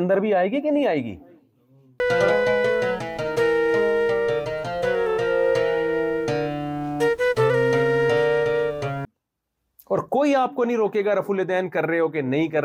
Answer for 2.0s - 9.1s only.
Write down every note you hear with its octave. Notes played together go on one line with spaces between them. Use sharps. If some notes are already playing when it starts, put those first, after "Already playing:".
Already playing: B4
F3
G3
G#3
G#3
A3
F#3
E3
D#3
E3 A#4
G#3
G3
D3
D#3
F3
F#3 B4
A#4
A4
F3 A#4
E3
D3
A#4
B4
C3 A4
B4
A#4
C#3
D3
D3
C#3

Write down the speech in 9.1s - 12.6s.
اور کوئی آپ کو نہیں روکے گا رف الدین کر رہے ہو کہ نہیں کر